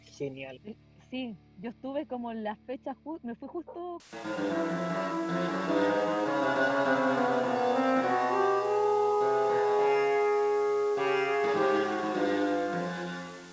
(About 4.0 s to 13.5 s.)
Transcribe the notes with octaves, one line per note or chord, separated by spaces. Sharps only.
A2
G#2
G2
F#2 E4
F#2
F2
F#2
E4
F2
F#2
G2 D#4
G#2
G#2
C#3 C#4
C3
C3
C#3
C3 C4
C#3
C3
C#3 B3
C3
A#2 B3
C4
A#2
B2 F#4
G4
G#4
C3
B2
C#3
C#3 G4
G#4
A2
G#2 G4
F#4
G#2
G2 F4
F2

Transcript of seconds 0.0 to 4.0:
Genial. Sí, yo estuve como en las fechas, me fui justo